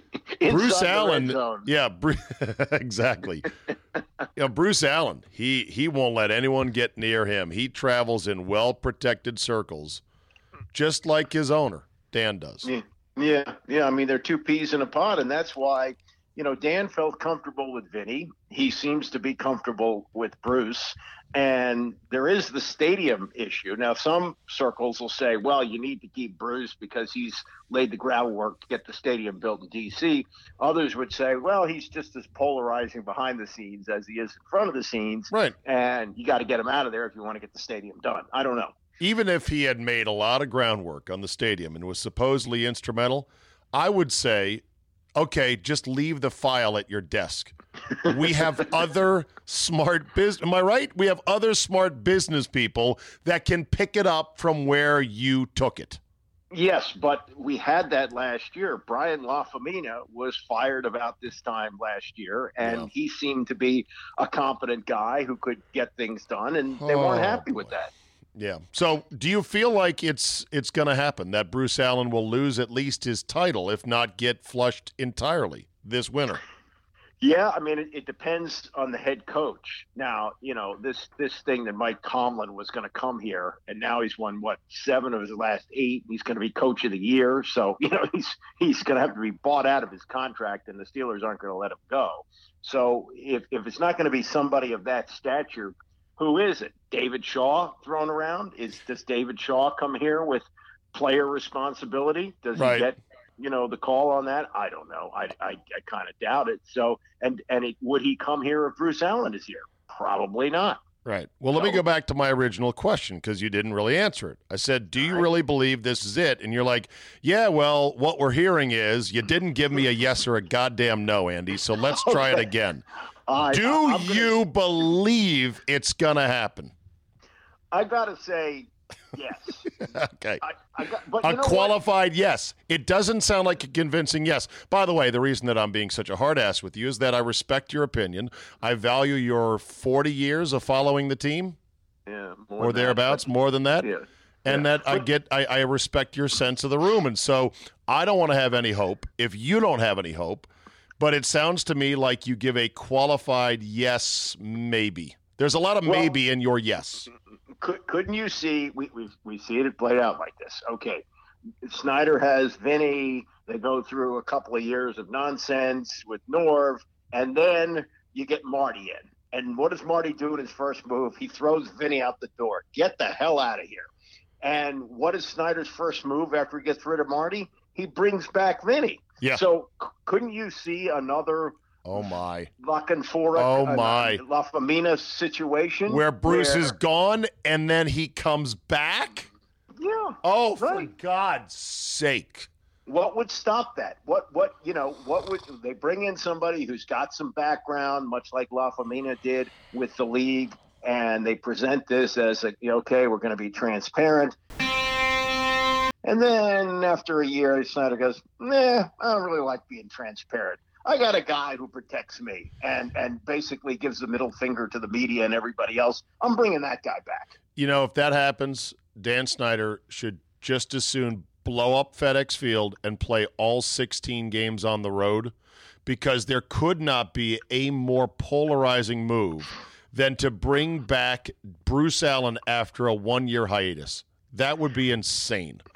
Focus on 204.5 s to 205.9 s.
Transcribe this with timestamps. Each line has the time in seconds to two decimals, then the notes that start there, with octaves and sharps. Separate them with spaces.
204.60 C4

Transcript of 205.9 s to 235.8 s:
And then after a year, Snyder goes, "Nah, I don't really like being transparent. I got a guy who protects me and and basically gives the middle finger to the media and everybody else. I'm bringing that guy back. You know, if that happens, Dan Snyder should just as soon blow up FedEx Field and play all 16 games on the road because there could not be a more polarizing move than to bring back Bruce Allen after a one year hiatus. That would be insane.